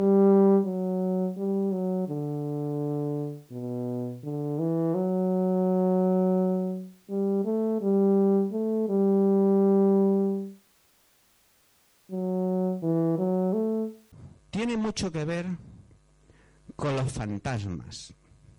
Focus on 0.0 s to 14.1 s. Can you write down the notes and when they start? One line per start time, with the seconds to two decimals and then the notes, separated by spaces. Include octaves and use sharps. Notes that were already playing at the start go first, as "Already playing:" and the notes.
Already playing: G3
0.65 F#3
1.37 G3
1.72 F#3
2.08 D3
3.52 B2
4.24 D3
4.59 E3
4.94 F#3
7.09 G3
7.45 A3
7.81 G3
8.52 A3
8.89 G3
12.11 F#3
12.82 E3
13.18 F#3
13.53 A3